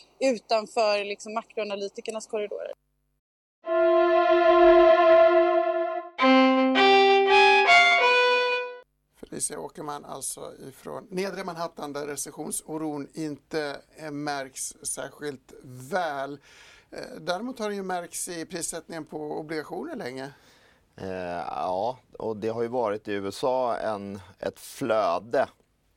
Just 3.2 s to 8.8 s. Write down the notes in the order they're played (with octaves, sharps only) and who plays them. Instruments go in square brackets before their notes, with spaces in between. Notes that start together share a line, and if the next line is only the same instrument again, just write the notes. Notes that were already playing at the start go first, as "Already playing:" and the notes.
[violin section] F4 E5
[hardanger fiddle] C4
G4
G4 G#5
F5 C#6
B4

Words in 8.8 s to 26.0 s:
Felicia Åkerman alltså ifrån nedre Manhattan där recessionsoron inte eh, märks särskilt väl. Eh, däremot har det ju märkts i prissättningen på obligationer länge. Eh, ja, och det har ju varit i USA en, ett flöde.